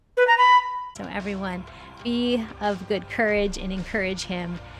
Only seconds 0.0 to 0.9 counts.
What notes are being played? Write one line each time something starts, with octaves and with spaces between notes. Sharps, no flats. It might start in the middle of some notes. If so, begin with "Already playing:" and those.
B4
A#5
B5